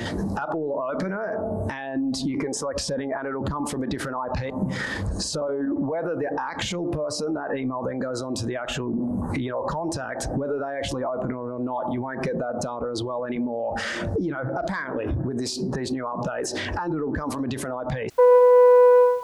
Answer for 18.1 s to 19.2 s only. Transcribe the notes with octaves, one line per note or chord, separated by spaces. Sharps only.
B4